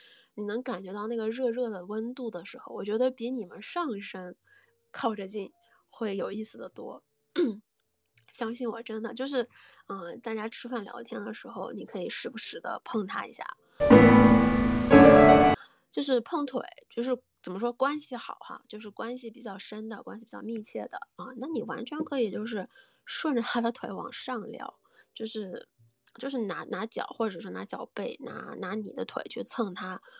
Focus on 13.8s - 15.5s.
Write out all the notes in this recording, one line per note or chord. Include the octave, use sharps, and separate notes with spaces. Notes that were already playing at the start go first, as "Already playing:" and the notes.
Already playing: D5
A2 E3 B3
F#2 D3 A3 C#5
D5
E5
F#5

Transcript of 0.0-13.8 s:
你能感觉到那个热热的温度的时候，我觉得比你们上身靠着近会有意思的多。嗯相信我，真的就是，嗯，大家吃饭聊天的时候，你可以时不时的碰他一下，